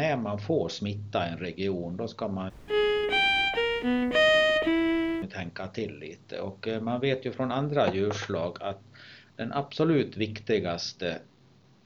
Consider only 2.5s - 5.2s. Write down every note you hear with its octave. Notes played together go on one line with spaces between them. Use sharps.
G#4
G5
A#4
B3
D#5
E4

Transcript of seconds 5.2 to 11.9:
ju tänka till lite och eh, man vet ju från andra djurslag att den absolut viktigaste